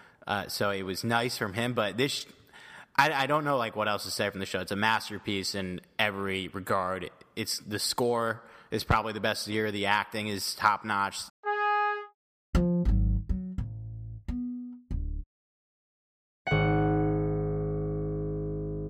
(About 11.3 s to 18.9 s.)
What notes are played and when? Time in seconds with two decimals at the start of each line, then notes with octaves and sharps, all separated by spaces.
11.43 G#4
12.55 F3
12.85 G#1 F#3
13.29 F#3
13.58 A1
14.28 B3
14.91 D1
16.47 G#1 F#5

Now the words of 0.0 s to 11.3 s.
Uh, so it was nice from him, but this, I, I don't know like what else to say from the show. It's a masterpiece in every regard. It's the score is probably the best year. The acting is top notch.